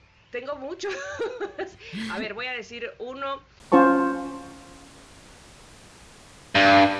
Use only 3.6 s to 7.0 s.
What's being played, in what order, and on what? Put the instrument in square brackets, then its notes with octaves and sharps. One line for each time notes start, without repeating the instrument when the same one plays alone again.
[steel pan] C#4 F4 C5 A5 C#6
[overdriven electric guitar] G2